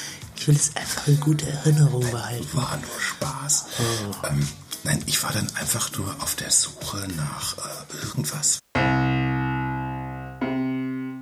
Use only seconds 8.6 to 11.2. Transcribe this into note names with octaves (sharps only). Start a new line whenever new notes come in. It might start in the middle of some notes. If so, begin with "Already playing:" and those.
C2
C3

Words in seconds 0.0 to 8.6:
Ich will es einfach in guter Erinnerung behalten. War nur Spaß. Ähm, nein, ich war dann einfach nur auf der Suche nach äh, irgendwas.